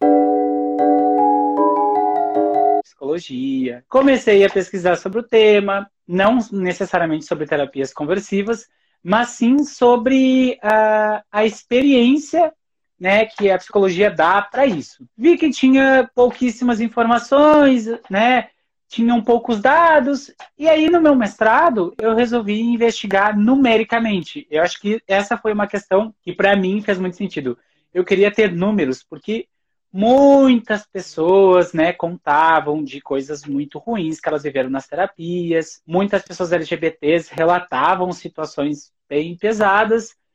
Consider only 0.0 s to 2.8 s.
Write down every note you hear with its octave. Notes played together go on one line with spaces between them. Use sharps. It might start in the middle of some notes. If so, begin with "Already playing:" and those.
D4 G#4 B4 D5 F#5
D4 G#4 B4 D5 F#5
F#5
G#5
D#4 G#4 D5 B5
G#5
F#5
F5
D#4 G#4 D5 F5
F#5